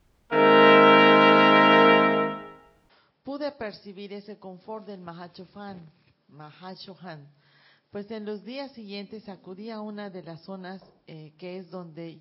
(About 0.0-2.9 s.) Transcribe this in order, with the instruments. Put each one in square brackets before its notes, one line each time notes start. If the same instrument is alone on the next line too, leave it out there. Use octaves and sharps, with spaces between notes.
[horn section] D#3 G#3 A#3 C4 A#4 E5